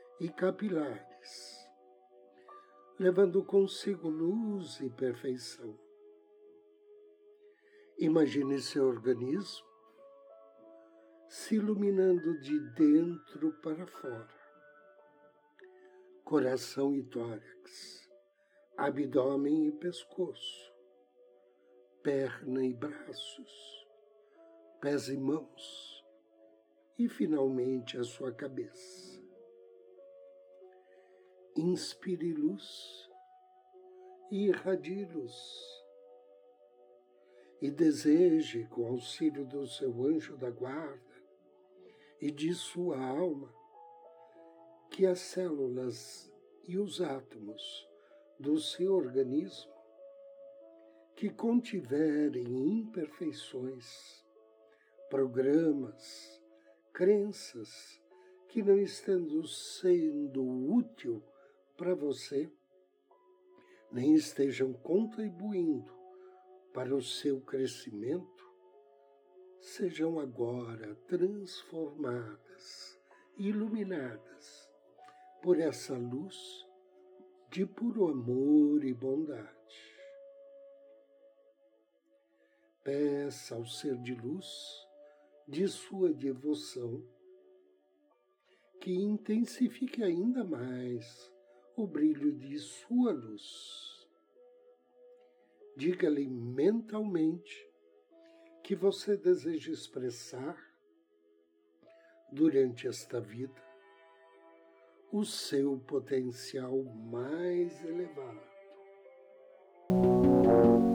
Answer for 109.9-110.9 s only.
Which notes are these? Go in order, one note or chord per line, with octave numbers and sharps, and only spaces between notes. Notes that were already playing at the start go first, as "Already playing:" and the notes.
Already playing: B2 F#3
F#4
C#4
A#2 F#4
A#3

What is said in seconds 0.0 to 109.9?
e capilares, levando consigo luz e perfeição. Imagine seu organismo se iluminando de dentro para fora. Coração e tórax, abdômen e pescoço, perna e braços, pés e mãos, e finalmente a sua cabeça. inspire luz e irradie luz. E deseje, com auxílio do seu anjo da guarda e de sua alma, que as células e os átomos do seu organismo que contiverem imperfeições, programas, crenças que não estando sendo útil para você, nem estejam contribuindo para o seu crescimento, sejam agora transformadas, iluminadas por essa luz de puro amor e bondade. Peça ao ser de luz de sua devoção que intensifique ainda mais o brilho de sua luz. Diga-lhe mentalmente que você deseja expressar durante esta vida o seu potencial mais elevado.